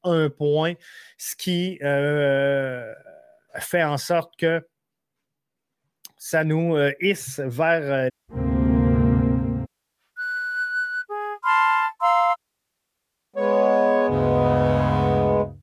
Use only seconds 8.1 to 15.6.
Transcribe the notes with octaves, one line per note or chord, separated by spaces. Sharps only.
D2 G#2 C3 A#3 C4
F#6
G#4
A5 B5 C6 F6
F5 A#5 C6 E6
G#3 B3 C#5
D2 G2 C#3